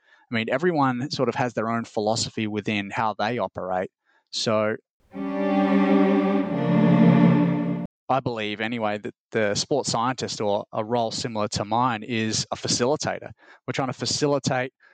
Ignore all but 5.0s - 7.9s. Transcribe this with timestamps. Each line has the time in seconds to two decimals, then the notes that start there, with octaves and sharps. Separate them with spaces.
5.14 G3 C#4 D4 G4
6.48 C#3 F3 A3 A#3 D4